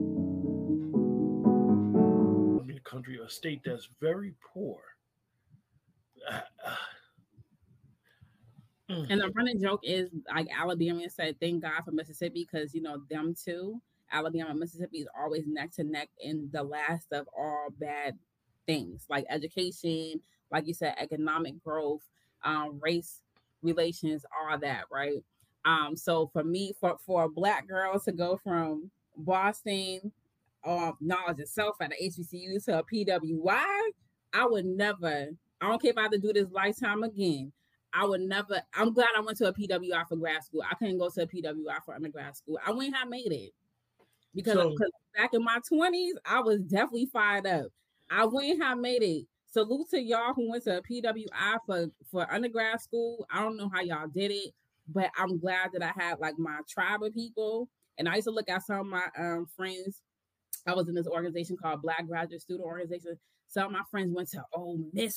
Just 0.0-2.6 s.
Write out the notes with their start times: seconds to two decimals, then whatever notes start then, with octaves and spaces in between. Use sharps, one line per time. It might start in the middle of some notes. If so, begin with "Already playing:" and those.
Already playing: F#2 D#3 A3 D#4
0.16 F#2
0.41 D#3 A3 D#4
0.67 D#3
0.93 G#3 B3 F#4
1.17 D#3
1.44 G#3 B3 F#4
1.69 G#2
1.94 F#3 A3 D#4 F#4
2.19 G#2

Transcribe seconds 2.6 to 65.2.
mean a country, a state that's very poor. And the running joke is like Alabama said, thank God for Mississippi because you know them too. Alabama Mississippi is always neck to neck in the last of all bad things like education, like you said, economic growth, um, race relations, all that, right? Um, so for me, for for a black girl to go from Boston um, knowledge itself at a HBCU to a PWI, I would never, I don't care if I have to do this lifetime again. I would never, I'm glad I went to a PWI for grad school. I couldn't go to a PWI for undergrad school. I wouldn't have made it because, so, because back in my 20s, I was definitely fired up. I wouldn't have made it. Salute to y'all who went to PWI for, for undergrad school. I don't know how y'all did it, but I'm glad that I had like my tribe of people. And I used to look at some of my um, friends I was in this organization called Black Graduate Student Organization. Some of my friends went to Ole Miss